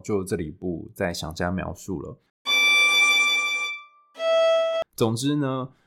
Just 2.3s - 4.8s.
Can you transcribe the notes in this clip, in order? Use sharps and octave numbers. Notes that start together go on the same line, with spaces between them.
D6
E5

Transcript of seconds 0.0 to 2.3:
就这里不再详加描述了。